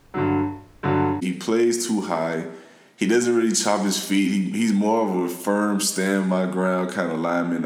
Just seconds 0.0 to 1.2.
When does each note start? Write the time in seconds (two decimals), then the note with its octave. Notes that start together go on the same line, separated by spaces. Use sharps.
0.14 G2 D3 F#3
0.83 G2 D3 F#3